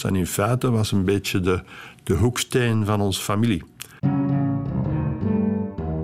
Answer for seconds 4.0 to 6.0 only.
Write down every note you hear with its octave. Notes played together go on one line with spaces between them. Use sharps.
C#3 F#3 C#4
A1 C#3
E1 C2
E1 D2 D#3
G2 F#3 A3
D#2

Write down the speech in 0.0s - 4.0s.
En in feite was ze een beetje de, de hoeksteen van onze familie.